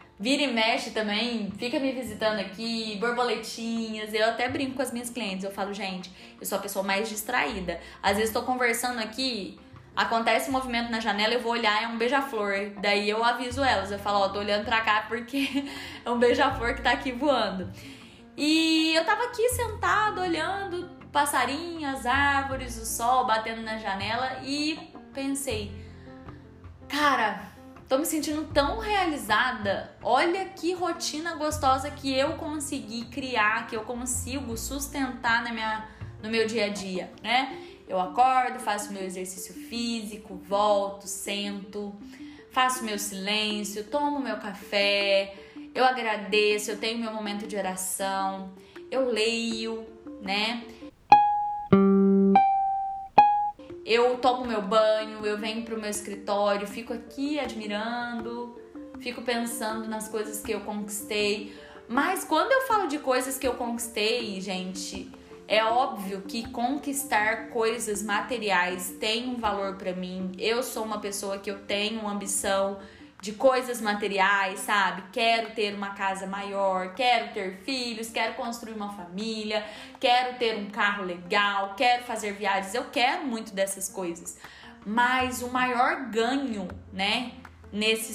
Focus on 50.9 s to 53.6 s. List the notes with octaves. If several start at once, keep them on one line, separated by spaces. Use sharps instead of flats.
G#5
G3
G5
G#5